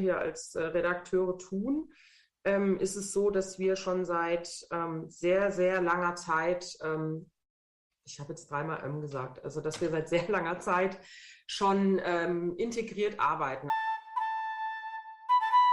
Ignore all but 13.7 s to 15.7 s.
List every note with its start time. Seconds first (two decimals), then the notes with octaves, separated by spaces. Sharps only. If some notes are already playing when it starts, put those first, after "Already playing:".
Already playing: A5
14.16 B5
14.20 A5
15.29 B5
15.41 A5
15.52 B5